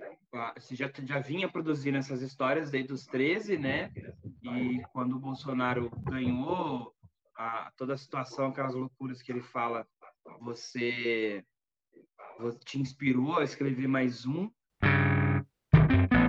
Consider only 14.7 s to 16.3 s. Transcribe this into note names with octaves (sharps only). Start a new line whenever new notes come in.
G2 C#3
D1 B1 D3 D#3
F#2 C4
A1 B3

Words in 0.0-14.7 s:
você já, já vinha produzindo essas histórias desde os 13, né? E quando o Bolsonaro ganhou a, toda a situação, aquelas loucuras que ele fala, você, te inspirou a escrever mais um.